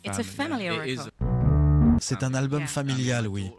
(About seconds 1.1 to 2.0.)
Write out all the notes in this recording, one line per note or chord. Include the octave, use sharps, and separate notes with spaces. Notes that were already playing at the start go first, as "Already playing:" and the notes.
B1
D2
D#2 A#3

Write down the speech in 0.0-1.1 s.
It's a family record.